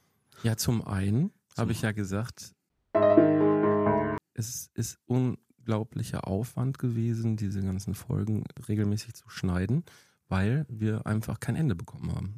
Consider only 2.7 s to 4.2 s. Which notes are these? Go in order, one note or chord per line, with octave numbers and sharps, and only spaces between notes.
G#2 E5
D#5
E5
D#3
G#3
G#2
D2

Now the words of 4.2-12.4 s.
es ist unglaublicher Aufwand gewesen, diese ganzen Folgen regelmäßig zu schneiden, weil wir einfach kein Ende bekommen haben.